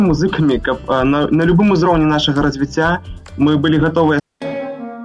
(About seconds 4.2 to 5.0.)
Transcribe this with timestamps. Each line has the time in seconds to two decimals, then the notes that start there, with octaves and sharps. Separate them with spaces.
4.42 D#3 C#4
4.59 C4
4.75 A#3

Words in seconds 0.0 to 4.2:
музыкамі каб на, на любым узроўні нашага развіцця мы былі гатовыя